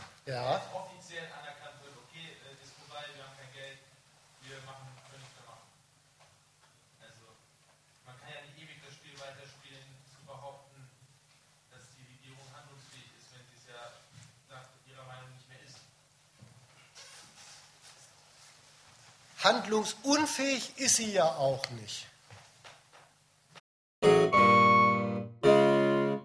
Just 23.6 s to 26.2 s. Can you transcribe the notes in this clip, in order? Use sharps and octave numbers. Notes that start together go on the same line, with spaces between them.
A1 F#3 G#4
G2 A#2 C#6
C#3 G#3 F4